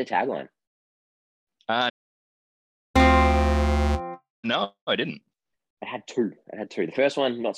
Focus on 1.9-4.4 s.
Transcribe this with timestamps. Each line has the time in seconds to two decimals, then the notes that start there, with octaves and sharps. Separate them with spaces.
2.96 D2 F3 C4